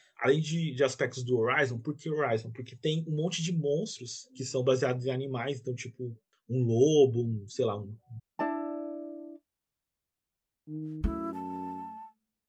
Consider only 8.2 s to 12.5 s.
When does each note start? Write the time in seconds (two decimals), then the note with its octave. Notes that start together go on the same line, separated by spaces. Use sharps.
8.39 D4 E4 D5 A5
10.67 D#3
11.04 F#2 A3 E4
11.34 A5